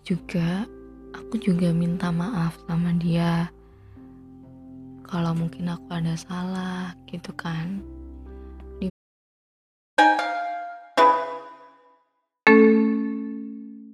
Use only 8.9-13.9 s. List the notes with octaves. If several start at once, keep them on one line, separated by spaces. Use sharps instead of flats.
D#4 G5 G#5
F5
C#3 E4 G#4 B4
A3 C#4 A4